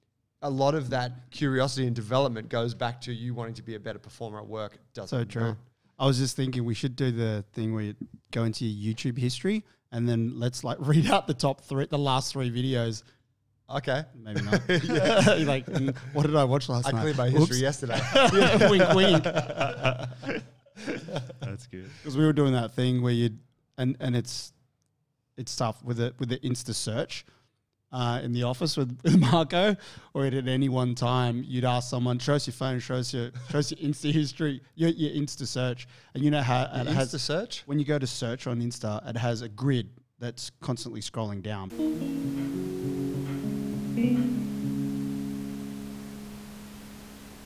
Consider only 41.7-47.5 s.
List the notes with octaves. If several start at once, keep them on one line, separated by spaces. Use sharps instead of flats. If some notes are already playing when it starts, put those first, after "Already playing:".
Already playing: A#3 E4
D#4
E3
C#4
C#3
F#3
C#3
C#3
G#3
C#3
A#3
C#3 B3
G#3
C#3